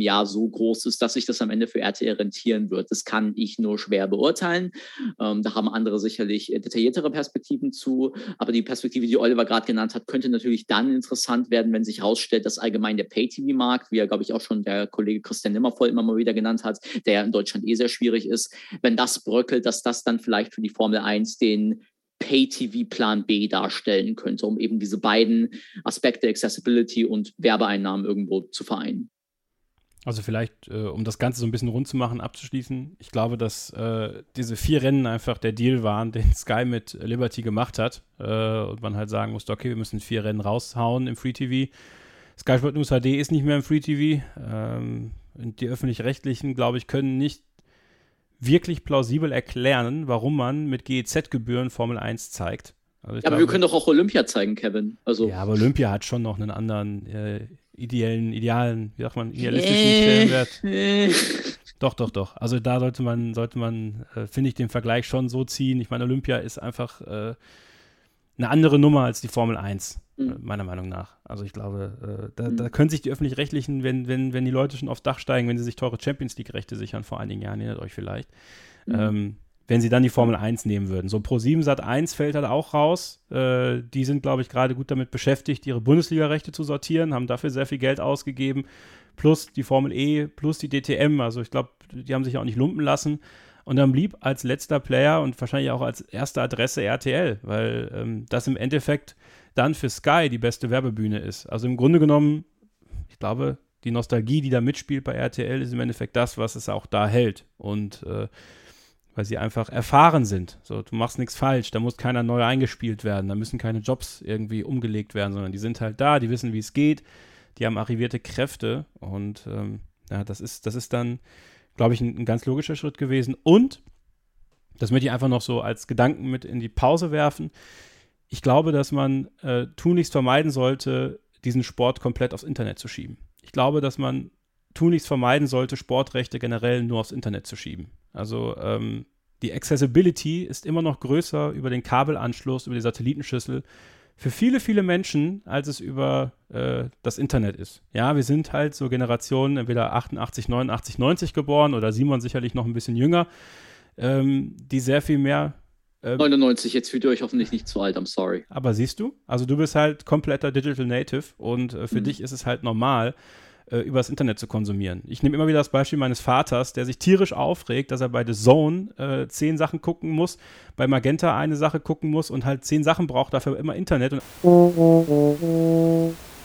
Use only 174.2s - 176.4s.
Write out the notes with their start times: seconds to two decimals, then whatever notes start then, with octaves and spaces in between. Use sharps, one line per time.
174.44 F3
174.77 E3
175.08 D3
175.41 E3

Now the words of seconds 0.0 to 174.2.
Jahr so groß ist, dass sich das am Ende für RTL rentieren wird. Das kann ich nur schwer beurteilen. Ähm, da haben andere sicherlich detailliertere Perspektiven zu. Aber die Perspektive, die Oliver gerade genannt hat, könnte natürlich dann interessant werden, wenn sich herausstellt, dass allgemein der Pay-TV-Markt, wie er, glaube ich, auch schon der Kollege Christian Nimmervoll immer mal wieder genannt hat, der in Deutschland eh sehr schwierig ist, wenn das bröckelt, dass das dann vielleicht für die Formel 1 den Pay-TV-Plan B darstellen könnte, um eben diese beiden Aspekte Accessibility und Werbeeinnahmen irgendwo zu vereinen. Also vielleicht, äh, um das Ganze so ein bisschen rund zu machen, abzuschließen. Ich glaube, dass äh, diese vier Rennen einfach der Deal waren, den Sky mit Liberty gemacht hat. Äh, und man halt sagen musste, okay, wir müssen vier Rennen raushauen im Free TV. Sky Sport News HD ist nicht mehr im Free TV. Ähm, die öffentlich-rechtlichen, glaube ich, können nicht wirklich plausibel erklären, warum man mit GEZ-Gebühren Formel 1 zeigt. Also ja, aber glaube, wir können doch auch Olympia zeigen, Kevin. Also ja, aber Olympia hat schon noch einen anderen äh, ideellen, idealen, wie sagt man, idealistischen äh, Stellenwert. Äh. Doch, doch, doch. Also da sollte man, sollte man, äh, finde ich, den Vergleich schon so ziehen. Ich meine, Olympia ist einfach äh, eine andere Nummer als die Formel 1, mhm. Äh, meiner Meinung nach. Also ich glaube, äh, da, mhm. da, können sich die öffentlich-rechtlichen, wenn, wenn, wenn die Leute schon aufs Dach steigen, wenn sie sich teure Champions League-Rechte sichern, vor einigen Jahren, erinnert euch vielleicht, mhm. ähm, wenn sie dann die Formel 1 nehmen würden. So Pro7 Sat 1 fällt halt auch raus. Äh, die sind, glaube ich, gerade gut damit beschäftigt, ihre Bundesliga-Rechte zu sortieren, haben dafür sehr viel Geld ausgegeben. Plus die Formel E, plus die DTM. Also ich glaube, die haben sich auch nicht lumpen lassen. Und dann blieb als letzter Player und wahrscheinlich auch als erste Adresse RTL, weil ähm, das im Endeffekt dann für Sky die beste Werbebühne ist. Also im Grunde genommen, ich glaube, die Nostalgie, die da mitspielt bei RTL, ist im Endeffekt das, was es auch da hält. Und äh, weil sie einfach erfahren sind. So, du machst nichts falsch, da muss keiner neu eingespielt werden, da müssen keine Jobs irgendwie umgelegt werden, sondern die sind halt da, die wissen, wie es geht, die haben arrivierte Kräfte und ähm, ja, das ist, das ist dann glaube ich, ein, ein, ganz logischer Schritt gewesen. Und, das möchte ich einfach noch so als Gedanken mit in die Pause werfen, ich glaube, dass man äh, tunlichst vermeiden sollte, diesen Sport komplett aufs Internet zu schieben. Ich glaube, dass man tunlichst vermeiden sollte, Sportrechte generell nur aufs Internet zu schieben. Also ähm, die Accessibility ist immer noch größer über den Kabelanschluss, über die Satellitenschüssel für viele, viele Menschen, als es über äh, das Internet ist. Ja, wir sind halt so Generationen, entweder 88, 89, 90 geboren oder Simon sicherlich noch ein bisschen jünger, ähm, die sehr viel mehr. Ähm, 99, jetzt fühlt ihr euch hoffentlich nicht zu alt, I'm sorry. Aber siehst du, also du bist halt kompletter Digital Native und äh, für mhm. dich ist es halt normal, äh, übers Internet zu konsumieren. Ich nehme immer wieder das Beispiel meines Vaters, der sich tierisch aufregt, dass er bei The Zone äh, zehn Sachen gucken muss, bei Magenta eine Sache gucken muss und halt zehn Sachen braucht, dafür immer Internet und